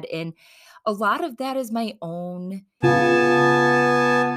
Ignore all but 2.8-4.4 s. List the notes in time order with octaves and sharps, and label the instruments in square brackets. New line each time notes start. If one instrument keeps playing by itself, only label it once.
[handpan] C#3 F4 [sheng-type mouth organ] B3 G#5 A5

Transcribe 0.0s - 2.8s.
And a lot of that is my own